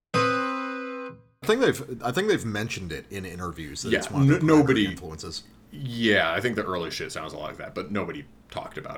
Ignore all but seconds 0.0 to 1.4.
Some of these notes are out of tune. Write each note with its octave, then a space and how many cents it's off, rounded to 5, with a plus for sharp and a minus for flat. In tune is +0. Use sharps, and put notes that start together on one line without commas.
C4 +15 B4 +0 D#6 +0